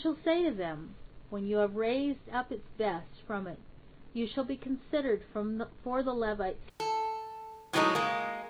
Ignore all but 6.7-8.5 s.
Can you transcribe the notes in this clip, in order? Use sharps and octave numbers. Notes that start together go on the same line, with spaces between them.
A4
A2 C#3 F#3 G#3 A3 D#4
G#3 A#3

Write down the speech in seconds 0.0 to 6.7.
shall say to them, when you have raised up its best from it, you shall be considered the, for the Levites